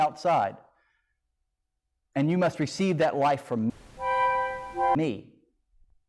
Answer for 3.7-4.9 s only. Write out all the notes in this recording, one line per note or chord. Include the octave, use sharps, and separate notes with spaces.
C5 G5 B5
F4 C5 G5 B5